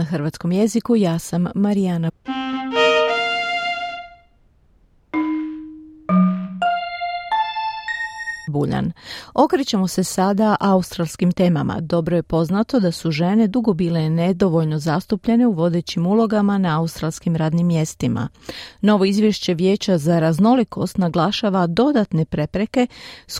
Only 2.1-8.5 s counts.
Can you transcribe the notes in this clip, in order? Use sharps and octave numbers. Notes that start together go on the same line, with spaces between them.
C4
A#4 D#5
F5
D#4
F#3
F5
A5
A#6